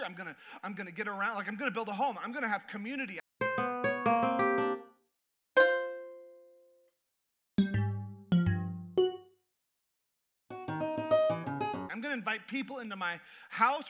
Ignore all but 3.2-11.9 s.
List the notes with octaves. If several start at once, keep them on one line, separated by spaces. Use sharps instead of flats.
C5
B3
C#5
A#3
C4
G4
D4
F4 C5
G3
G#2
F3
G2
F#4
F#4
D#3
D#4
D#4
D#5
E3
C#3
G#4
F#2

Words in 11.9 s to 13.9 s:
I'm to invite people into my house.